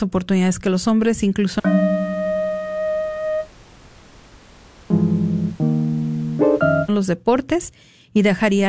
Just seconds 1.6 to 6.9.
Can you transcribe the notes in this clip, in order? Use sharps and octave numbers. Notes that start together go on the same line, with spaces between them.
F#3 G3 D4 D#5
G2 E3 F3 G#3
D#3 A#3
D4 D#4 G#4 A4 C5 D5
F2 D#3 C#4 D#5 E5 F6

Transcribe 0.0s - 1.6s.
oportunidades que los hombres, incluso